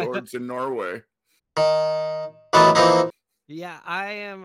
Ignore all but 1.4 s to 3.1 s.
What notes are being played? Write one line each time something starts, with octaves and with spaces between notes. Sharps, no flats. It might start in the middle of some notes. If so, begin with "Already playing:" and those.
D#3
A1 D#3 E3 F#3 B3 A5
E3 F3 A#3 C4 D#4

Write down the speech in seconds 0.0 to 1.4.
fjords in Norway.